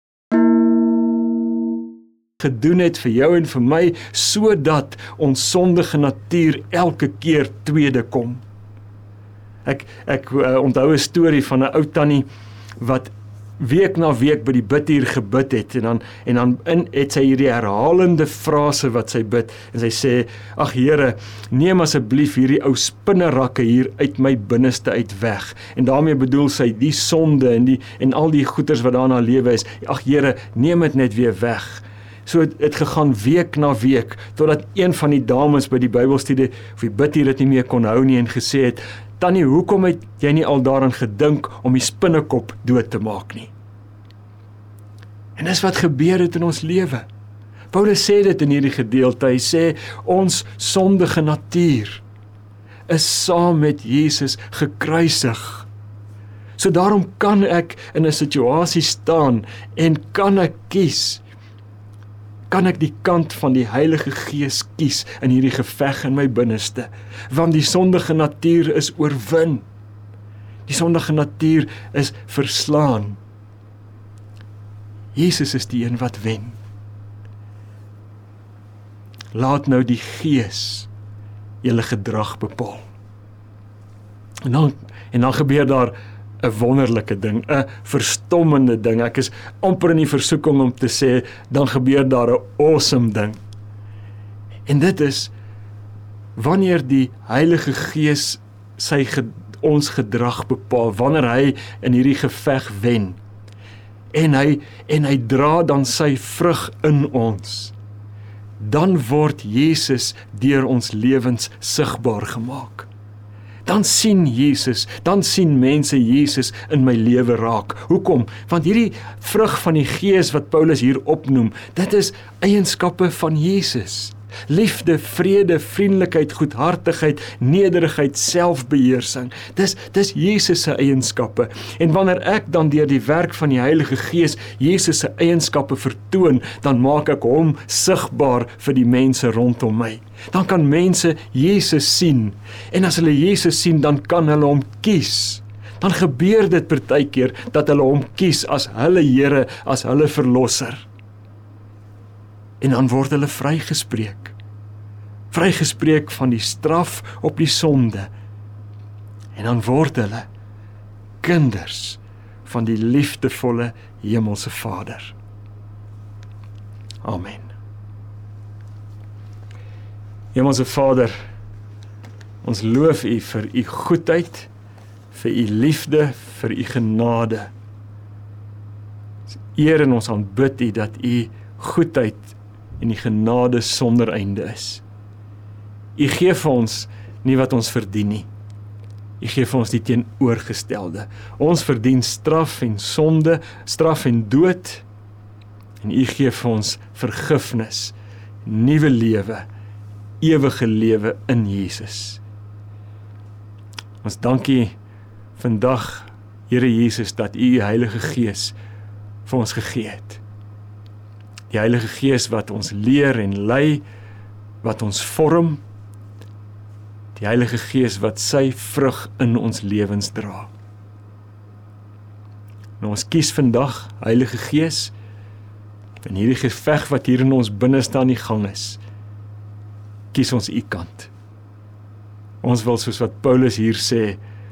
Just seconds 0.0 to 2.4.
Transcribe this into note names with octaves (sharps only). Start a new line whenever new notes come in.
A#3 E4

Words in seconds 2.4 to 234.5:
gedoen het vir jou en vir my sodat ons sondige natuur elke keer tweede kom. Ek ek uh, onthou 'n storie van 'n ou tannie wat week na week by die bidhuur gebid het en dan en dan in het sy hierdie herhalende frase wat sy bid en sy sê ag Here neem asseblief hierdie ou spinnerakke hier uit my binneste uit weg. En daarmee bedoel sy die sonde en die en al die goeters wat daarna lewe is. Ag Here neem dit net weer weg. So het dit gegaan week na week totdat een van die dames by die Bybelstudie of die bidhuur dit nie meer kon hou nie en gesê het Tannie, hoekom het jy nie al daaraan gedink om die spinnekop dood te maak nie? En dis wat gebeur het in ons lewe. Paulus sê dit in hierdie gedeelte. Hy sê ons sondige natuur is saam met Jesus gekruisig. So daarom kan ek in 'n situasie staan en kan ek kies kan ek die kant van die Heilige Gees kies in hierdie geveg in my binneste want die sondige natuur is oorwin. Die sondige natuur is verslaan. Jesus is die een wat wen. Laat nou die Gees julle gedrag bepaal. En dan en dan gebeur daar 'n wonderlike ding, 'n verstommende ding. Ek is amper in die versoeking om te sê dan gebeur daar 'n awesome ding. En dit is wanneer die Heilige Gees sy ge, ons gedrag bepaal, wanneer hy in hierdie geveg wen. En hy en hy dra dan sy vrug in ons. Dan word Jesus deur ons lewens sigbaar gemaak dan sien Jesus, dan sien mense Jesus in my lewe raak. Hoekom? Want hierdie vrug van die Gees wat Paulus hier opnoem, dit is eienskappe van Jesus. Liefde, vrede, vriendelikheid, goedhartigheid, nederigheid, selfbeheersing. Dis dis Jesus se eienskappe. En wanneer ek dan deur die werk van die Heilige Gees Jesus se eienskappe vertoon, dan maak ek hom sigbaar vir die mense rondom my. Dan kan mense Jesus sien. En as hulle Jesus sien, dan kan hulle hom kies. Dan gebeur dit partykeer dat hulle hom kies as hulle Here, as hulle verlosser. En dan word hulle vrygespreek vrygespreek van die straf op die sonde. En dan word hulle kinders van die liefdevolle hemelse Vader. Amen. Hemelse Vader, ons loof U vir U goedheid, vir U liefde, vir U genade. Ons eer en ons aanbid U dat U goedheid en U genade sonder einde is. U gee vir ons nie wat ons verdien nie. U gee vir ons die teenoorgestelde. Ons verdien straf en sonde, straf en dood. En U gee vir ons vergifnis, nuwe lewe, ewige lewe in Jesus. Ons dankie vandag Here Jesus dat U U Heilige Gees vir ons gegee het. Die Heilige Gees wat ons leer en lei, wat ons vorm die Heilige Gees wat sy vrug in ons lewens dra. Nou ons kies vandag Heilige Gees in hierdie geveg wat hier in ons binneste aan die gang is. Kies ons u kant. Ons wil soos wat Paulus hier sê,